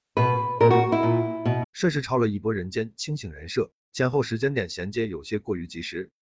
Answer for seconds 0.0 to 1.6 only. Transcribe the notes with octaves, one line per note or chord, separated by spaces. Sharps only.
B2 B4
A#2 A#4
F#4
E4
A#2
B2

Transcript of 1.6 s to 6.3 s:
甚是抄了一波人间清醒人设，前后时间点衔接有些过于及时。